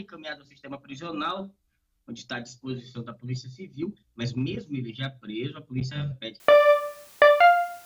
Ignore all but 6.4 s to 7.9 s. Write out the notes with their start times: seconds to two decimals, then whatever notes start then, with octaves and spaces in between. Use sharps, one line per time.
6.48 D5
7.22 D5
7.40 F5